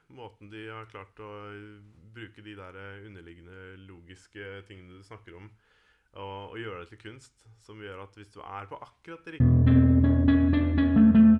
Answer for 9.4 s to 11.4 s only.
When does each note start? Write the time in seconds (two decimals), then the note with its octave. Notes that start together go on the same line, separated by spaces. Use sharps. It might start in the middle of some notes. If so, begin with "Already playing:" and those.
Already playing: E2 B2 B3
9.67 C4
10.04 C#4
10.28 C#4
10.53 D4
10.78 C#4
10.96 A3
11.15 A3